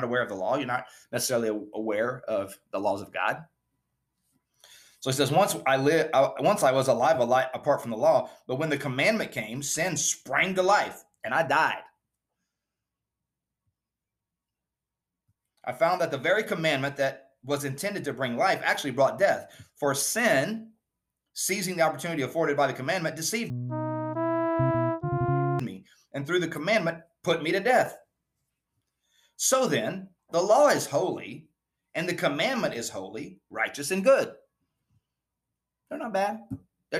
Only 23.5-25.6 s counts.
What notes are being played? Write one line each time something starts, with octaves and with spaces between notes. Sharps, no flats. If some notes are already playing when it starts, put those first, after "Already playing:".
Already playing: B2
D#4
E4
C3
B2
D3 F4
C#3
C3
C#3